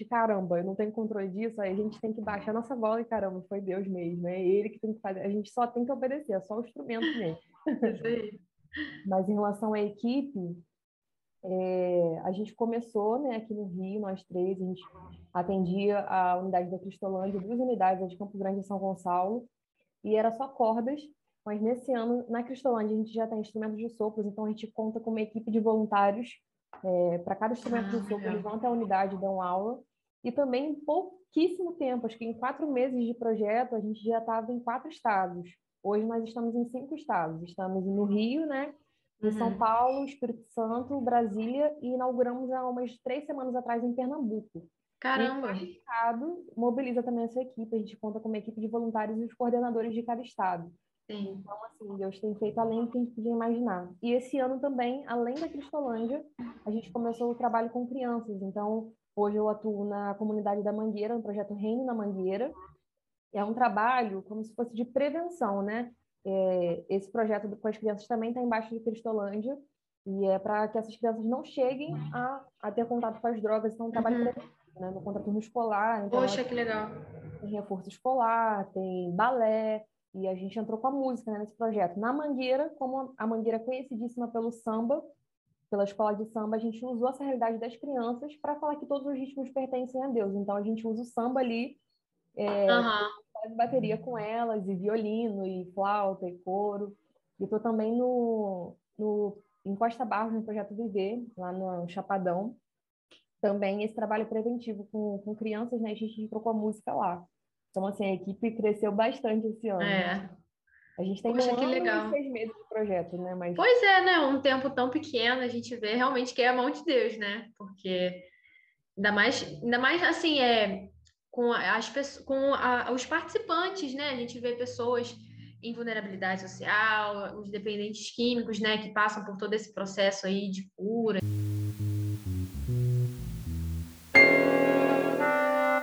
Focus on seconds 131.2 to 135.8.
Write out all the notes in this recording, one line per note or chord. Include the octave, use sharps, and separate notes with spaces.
G#2
G#2
F#2
C#2
B2
A1
E2
E1 E2 E3 C#4 C7
C4 D4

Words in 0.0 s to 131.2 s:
caramba, eu não tenho controle disso, aí a gente tem que baixar nossa bola e caramba, foi Deus mesmo, é ele que tem que fazer, a gente só tem que obedecer, é só o instrumento mesmo. Mas em relação à equipe, é, a gente começou né, aqui no Rio, nós três, a gente atendia a unidade da Cristolândia, duas unidades, a de Campo Grande e São Gonçalo, e era só cordas, mas nesse ano, na Cristolândia, a gente já tem instrumentos de sopros, então a gente conta com uma equipe de voluntários é, para cada instrumento ah, do sopro, eles vão até a unidade, dão aula. E também em pouquíssimo tempo, acho que em quatro meses de projeto, a gente já estava em quatro estados. Hoje nós estamos em cinco estados. Estamos no Rio, né? Em uhum. São Paulo, Espírito Santo, Brasília e inauguramos há umas três semanas atrás em Pernambuco. Caramba! E estado mobiliza também a sua equipe. A gente conta com uma equipe de voluntários e os coordenadores de cada estado. Sim. Então, assim, Deus tem feito além do que a gente podia imaginar. E esse ano também, além da Cristolândia, a gente começou o trabalho com crianças. Então, hoje eu atuo na comunidade da Mangueira, no projeto Reino na Mangueira. É um trabalho como se fosse de prevenção, né? É, esse projeto com as crianças também está embaixo de Cristolândia, e é para que essas crianças não cheguem a, a ter contato com as drogas. Então, é um trabalho uhum. preventivo, né? No contraturno escolar. Então, Poxa, que legal! Tem reforço escolar, tem balé, e a gente entrou com a música né, nesse projeto. Na Mangueira, como a Mangueira é conhecidíssima pelo samba, pela escola de samba, a gente usou essa realidade das crianças para falar que todos os ritmos pertencem a Deus. Então a gente usa o samba ali, é, uhum. faz bateria com elas, e violino, e flauta, e coro. E estou também no, no, em Costa Barros, no Projeto Viver, lá no Chapadão. Também esse trabalho preventivo com, com crianças, né? A gente trocou a música lá. Então, assim, a equipe cresceu bastante esse ano. É. A gente tem Poxa, um que legal. seis meses de projeto, né? Mas... Pois é, né? Um tempo tão pequeno, a gente vê realmente que é a mão de Deus, né? Porque ainda mais, ainda mais assim, é com as com a, os participantes, né? A gente vê pessoas em vulnerabilidade social, os dependentes químicos, né, que passam por todo esse processo aí de cura